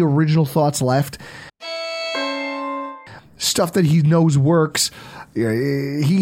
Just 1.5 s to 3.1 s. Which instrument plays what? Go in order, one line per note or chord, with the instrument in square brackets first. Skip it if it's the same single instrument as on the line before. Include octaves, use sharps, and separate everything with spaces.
[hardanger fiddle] E4 [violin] E5 C#7
[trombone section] C#4 [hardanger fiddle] D#4 A5 [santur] C5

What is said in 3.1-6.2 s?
stuff that he knows works. He